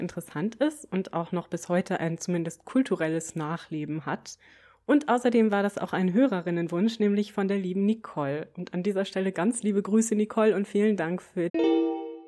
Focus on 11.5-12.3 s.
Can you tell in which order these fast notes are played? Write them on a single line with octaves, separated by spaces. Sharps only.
E4 A#4 G4